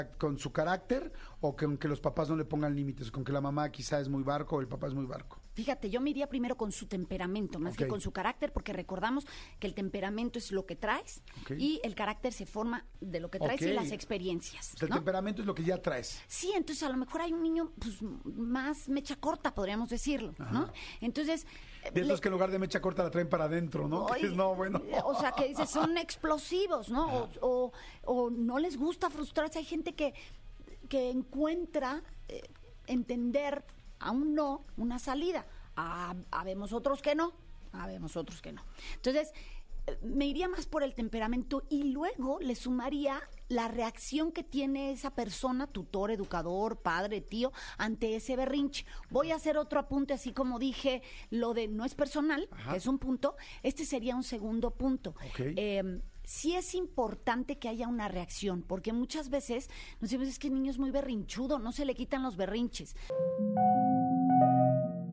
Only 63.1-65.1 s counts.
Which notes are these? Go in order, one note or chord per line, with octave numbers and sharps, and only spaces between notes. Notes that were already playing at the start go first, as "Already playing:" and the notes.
Already playing: C5
F3
G#3
A#2 F#5
C4
F3
C4
C3 F#5
D#5
C3
F3
A#3